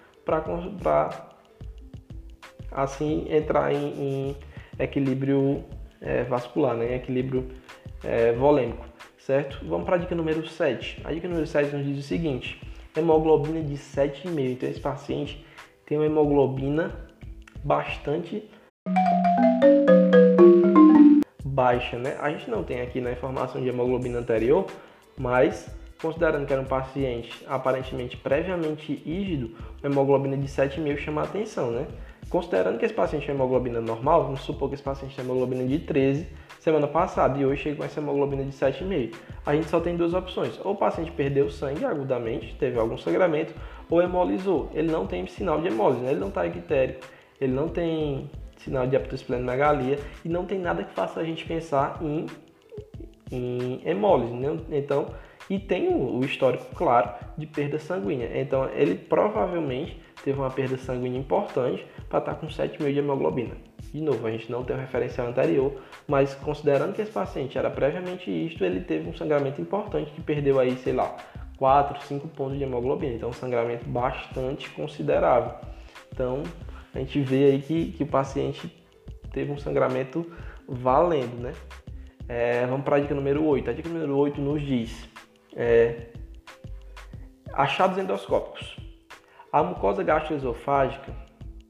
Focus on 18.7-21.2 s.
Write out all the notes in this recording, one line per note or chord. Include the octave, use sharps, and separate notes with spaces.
F#3
F#5
F5
F#3
F5
B3
E5
D4 C#5
F#3 C5
F#3 B4
G3 F4
G3
D#4
A#3
D4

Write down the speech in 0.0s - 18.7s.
para assim entrar em, em equilíbrio é, vascular, né, em equilíbrio é, volêmico, certo? Vamos para a dica número 7. A dica número 7 nos diz o seguinte, hemoglobina de 7,5. Então esse paciente tem uma hemoglobina bastante